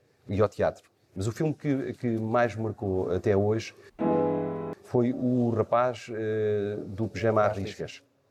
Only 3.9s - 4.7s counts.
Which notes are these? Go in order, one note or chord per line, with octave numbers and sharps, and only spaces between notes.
G2 E3 G#3 B3 E4